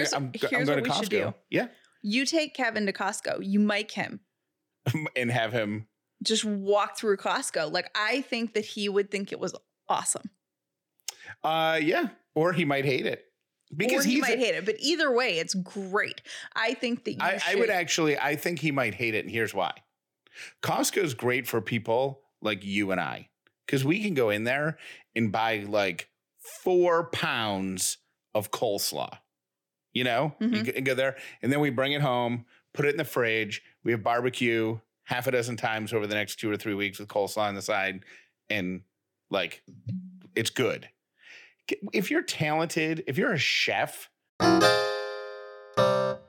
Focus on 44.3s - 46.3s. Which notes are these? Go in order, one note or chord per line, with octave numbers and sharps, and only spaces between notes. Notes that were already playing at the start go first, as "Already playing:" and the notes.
F#2 E4 F4
G#4 C5 D#5 F5 G5 A5
C3 G3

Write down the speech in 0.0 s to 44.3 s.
Here's- to, I'm, go- I'm here's going what to we Costco. should do. Yeah, You take Kevin to Costco. You mic him. and have him. Just walk through Costco. Like I think that he would think it was awesome. Uh, yeah, or he might hate it because or he might a- hate it. But either way, it's great. I think that you I, I would actually. I think he might hate it, and here's why. Costco's great for people like you and I because we can go in there and buy like four pounds of coleslaw. You know, you Mhm. can go there, and then we bring it home, put it in the fridge. We have barbecue half a dozen times over the next two or three weeks with coleslaw on the side, and like it's good. If you're talented, if you're a chef